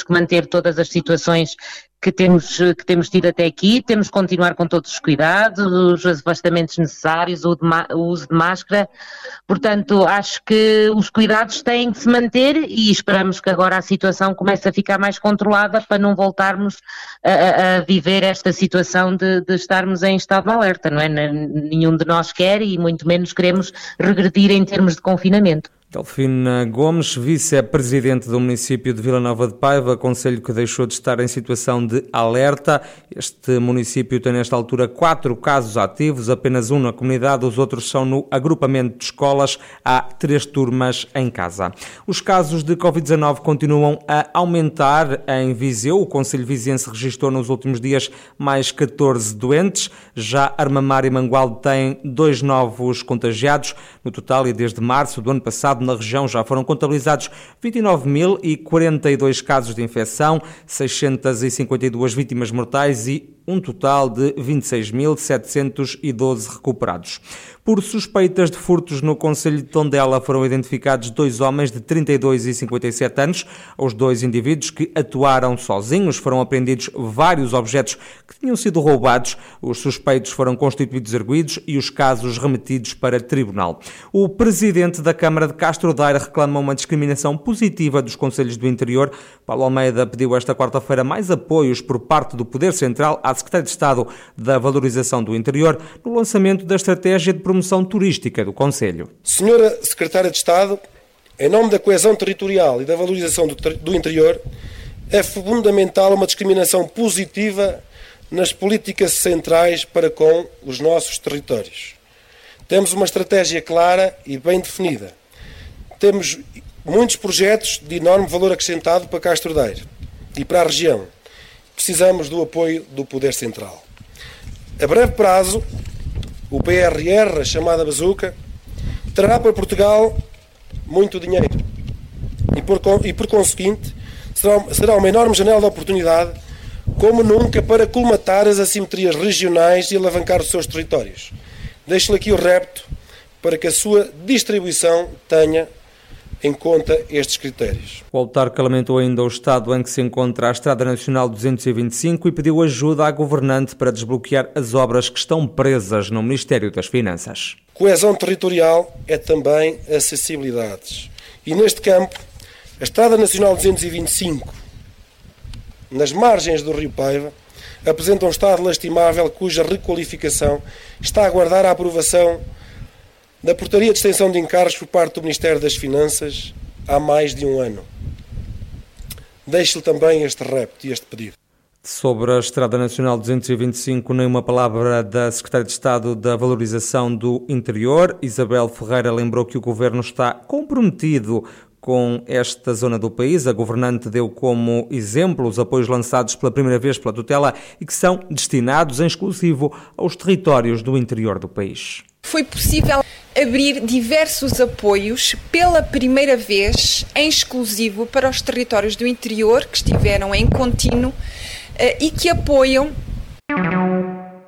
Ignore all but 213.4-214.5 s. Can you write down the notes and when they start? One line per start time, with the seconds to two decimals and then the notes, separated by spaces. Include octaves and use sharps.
213.49 D4
213.57 F#3
213.64 E3
213.71 F#3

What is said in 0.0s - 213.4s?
que manter todas as situações que temos, que temos tido até aqui, temos que continuar com todos os cuidados, os afastamentos necessários, o, de, o uso de máscara, portanto acho que os cuidados têm que se manter e esperamos que agora a situação comece a ficar mais controlada para não voltarmos a, a viver esta situação de, de, estarmos em estado de alerta, não é? Nenhum de nós quer e muito menos queremos regredir em termos de confinamento. Delfina Gomes, vice-presidente do município de Vila Nova de Paiva, conselho que deixou de estar em situação de alerta. Este município tem nesta altura quatro casos ativos, apenas um na comunidade, os outros são no agrupamento de escolas. Há três turmas em casa. Os casos de Covid-19 continuam a aumentar em Viseu. O conselho viziense registrou nos últimos dias mais 14 doentes. Já Armamar e Mangualde têm dois novos contagiados. No total, e desde março do ano passado, na região já foram contabilizados 29.042 casos de infecção, 652 vítimas mortais e um total de 26.712 recuperados. Por suspeitas de furtos no Conselho de Tondela foram identificados dois homens de 32 e 57 anos. Os dois indivíduos que atuaram sozinhos foram apreendidos vários objetos que tinham sido roubados. Os suspeitos foram constituídos arguídos e os casos remetidos para tribunal. O presidente da Câmara de Castro Daire reclama uma discriminação positiva dos Conselhos do Interior. Paulo Almeida pediu esta quarta-feira mais apoios por parte do Poder Central à Secretaria de Estado da Valorização do Interior no lançamento da Estratégia de Promoção Turística do Conselho. Senhora Secretária de Estado, em nome da coesão territorial e da valorização do, do interior, é fundamental uma discriminação positiva nas políticas centrais para com os nossos territórios. Temos uma estratégia clara e bem definida. Temos muitos projetos de enorme valor acrescentado para Castro Daire e para a região precisamos do apoio do Poder Central. A breve prazo, o PRR, chamada Bazuca, trará para Portugal muito dinheiro e, por, e, por conseguinte, será, será uma enorme janela de oportunidade, como nunca, para colmatar as assimetrias regionais e alavancar os seus territórios. Deixo-lhe aqui o repto para que a sua distribuição tenha em conta estes critérios. O autarca lamentou ainda o estado em que se encontra a Estrada Nacional 225 e pediu ajuda à governante para desbloquear as obras que estão presas no Ministério das Finanças. Coesão territorial é também acessibilidades. E neste campo, a Estrada Nacional 225, nas margens do Rio Paiva, apresenta um estado lastimável cuja requalificação está a aguardar a aprovação da Portaria de Extensão de Encargos por parte do Ministério das Finanças há mais de um ano. Deixo-lhe também este repto e este pedido. Sobre a Estrada Nacional 225, nem uma palavra da Secretária de Estado da Valorização do Interior. Isabel Ferreira lembrou que o Governo está comprometido com esta zona do país. A governante deu como exemplo os apoios lançados pela primeira vez pela tutela e que são destinados em exclusivo aos territórios do interior do país. Foi possível abrir diversos apoios pela primeira vez em exclusivo para os territórios do interior que estiveram em contínuo eh, e que apoiam